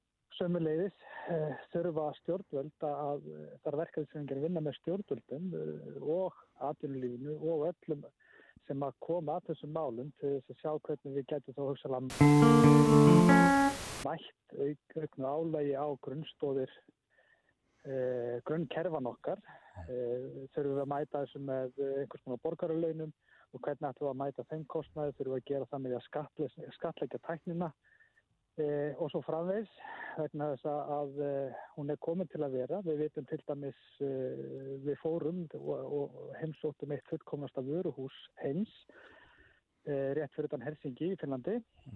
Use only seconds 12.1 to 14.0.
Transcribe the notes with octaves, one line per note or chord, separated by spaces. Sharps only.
D3
A#3
D3
A3
F3
C#4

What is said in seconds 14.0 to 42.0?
mætt auk, auknu álægi á grunnstóðir eh, grunnkerfan okkar eh, þurfum við að mæta þessu með eh, einhvers konar borgaralaunum og hvernig ætlum við að mæta þeim kostnaði þurfum við að gera það með að skattleggja tæknina eh, og svo framvegs vegna þess að, eh, hún er komin til að vera. Við vitum til dæmis eh, við fórum og, og heimsóttum eitt fullkomnasta vöruhús heims rétt fyrir utan Helsingi í Finnlandi